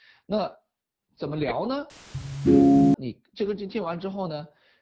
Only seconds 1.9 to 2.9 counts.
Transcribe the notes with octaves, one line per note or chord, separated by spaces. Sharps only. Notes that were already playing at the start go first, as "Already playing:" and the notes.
C#3
G#3 C#4 F4 G#4
D#3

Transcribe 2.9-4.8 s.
你这个见完之后呢，